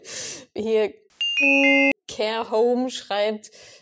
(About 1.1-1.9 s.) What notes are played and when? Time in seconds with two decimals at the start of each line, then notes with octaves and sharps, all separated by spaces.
1.21 F7
1.37 D#7
1.42 C#4 E7
1.64 C7